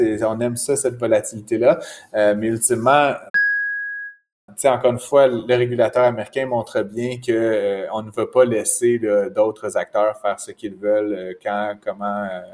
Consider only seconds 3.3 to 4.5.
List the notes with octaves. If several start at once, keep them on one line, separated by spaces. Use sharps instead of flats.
G#6